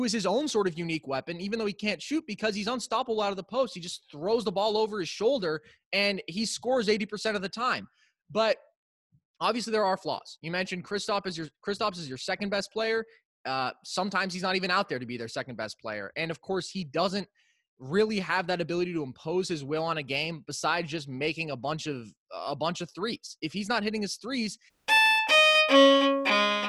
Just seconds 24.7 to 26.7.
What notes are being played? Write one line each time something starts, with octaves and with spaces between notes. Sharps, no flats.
A5
D#5
C#4
G#3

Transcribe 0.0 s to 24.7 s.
is his own sort of unique weapon, even though he can't shoot because he's unstoppable out of the post. He just throws the ball over his shoulder and he scores 80% of the time. But obviously there are flaws. You mentioned Kristaps is your Kristaps is your second best player. Uh, sometimes he's not even out there to be their second best player. And of course, he doesn't really have that ability to impose his will on a game besides just making a bunch of a bunch of threes. If he's not hitting his threes,